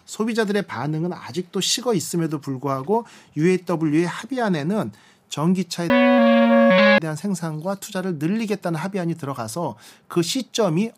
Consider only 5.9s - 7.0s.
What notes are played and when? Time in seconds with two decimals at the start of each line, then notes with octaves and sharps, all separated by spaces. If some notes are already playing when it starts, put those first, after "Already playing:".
Already playing: B3 C#5
6.18 A#3
6.48 C#5
6.70 F#3
6.78 G#3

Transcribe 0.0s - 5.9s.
소비자들의 반응은 아직도 식어 있음에도 불구하고 UAW의 합의안에는 전기차에